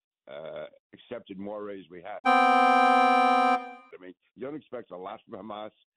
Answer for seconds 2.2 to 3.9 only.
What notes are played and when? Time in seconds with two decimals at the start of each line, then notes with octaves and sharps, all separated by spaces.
2.25 B3 C4 G5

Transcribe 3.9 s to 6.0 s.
I mean, you don't expect a lot from Hamas,